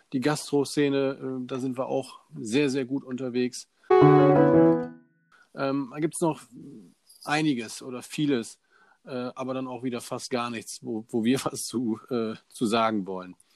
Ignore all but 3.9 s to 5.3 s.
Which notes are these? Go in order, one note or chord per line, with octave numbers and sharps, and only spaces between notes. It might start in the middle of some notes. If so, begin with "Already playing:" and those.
Already playing: F#4 G#4
D3
C#4
B3 E4
E3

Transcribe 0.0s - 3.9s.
Die Gastro-Szene, äh, da sind wir auch sehr, sehr gut unterwegs.